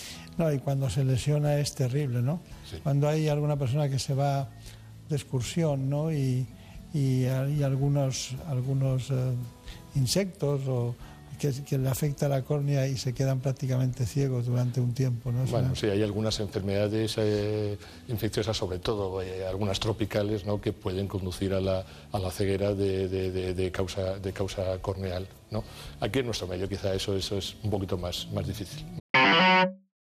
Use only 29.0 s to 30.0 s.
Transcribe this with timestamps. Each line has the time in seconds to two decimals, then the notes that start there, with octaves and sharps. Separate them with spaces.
29.15 C3
29.23 G2
29.32 E3
29.40 F#3